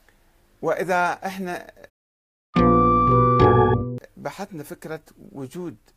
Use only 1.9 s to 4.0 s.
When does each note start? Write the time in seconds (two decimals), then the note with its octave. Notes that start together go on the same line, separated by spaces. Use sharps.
2.56 A#1 F3 B3 F4 B4 D6
3.07 B2 G4 B4
3.39 A#1 G2 A#2 F#4 A4 G#5